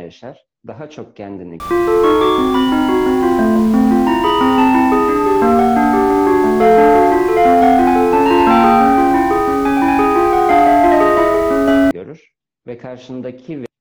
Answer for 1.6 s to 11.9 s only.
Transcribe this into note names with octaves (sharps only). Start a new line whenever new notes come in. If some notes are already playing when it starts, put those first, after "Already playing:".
Already playing: D6
F4
A4
D#4 C#6
F#4 D6
C4
C4 B5
D#4
F#4
C4
F4
A3
A3
C4
F4
E4 A#5
G#4 B5
C4 A#5
C4 A5
E4
G#4
D4
G4
A#3
A#3 F#5
D4
G4
D4
F#4
A3
A4 F5
D4
F#4
F4
A4
F5
C4
C4 F#5
F4
G#5
A4
C#4 A5
F4 A#5
A5
A#3 G5
G#4 G5
C#4
F4
E4
G#4
C#4
C#4 G#5
G5
E4
G#5
G#4
F4 G5
G#4 F#5
D4 F5
D4 E5
F4
D#5
G#4
E4 E5
G#4
C#4
C#4 E5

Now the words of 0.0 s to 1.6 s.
yaşar, daha çok kendini